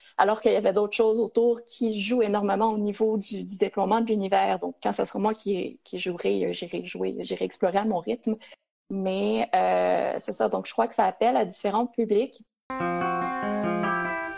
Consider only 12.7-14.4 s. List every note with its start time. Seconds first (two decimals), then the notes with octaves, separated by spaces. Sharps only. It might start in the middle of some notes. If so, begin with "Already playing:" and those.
Already playing: C4
12.80 F3
13.01 C4 F#4
13.21 C4
13.43 G#3
13.64 F3
13.83 E4 G4
14.05 E4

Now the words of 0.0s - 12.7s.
alors qu'il y avait d'autres choses autour qui jouent énormément au niveau du, du déploiement de l'univers. Donc, quand ça sera moi qui, qui jouerai, j'irai jouer, j'irai explorer à mon rythme. Mais c'est ça. Donc, je crois que ça appelle à différents publics.